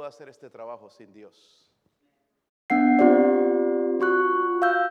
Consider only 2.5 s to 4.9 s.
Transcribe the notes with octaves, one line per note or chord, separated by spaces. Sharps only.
B3 D4 F#5 C7
C4 F4 G4 C5 D5
F4 F#4 C#6 F#6
F5 E6 G6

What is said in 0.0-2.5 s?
hacer este trabajo sin Dios.